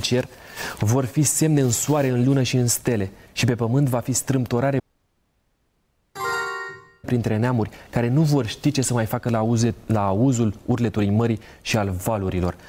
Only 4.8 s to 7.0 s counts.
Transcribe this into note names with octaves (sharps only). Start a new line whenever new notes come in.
F#4 G4 A#4 A#5 C6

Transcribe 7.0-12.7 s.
printre neamuri care nu vor ști ce să mai facă la, auze, la auzul urletului mării și al valurilor.